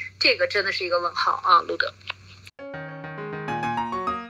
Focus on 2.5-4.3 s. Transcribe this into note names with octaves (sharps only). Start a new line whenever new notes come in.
C#4
D#3
C#4
D#3
G#3
D#3
A#2 G#5
A#2 G#5
A#2 A#5
F#3 C#6
A#3 D#6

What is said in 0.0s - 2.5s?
这个真的是一个问号啊，路德。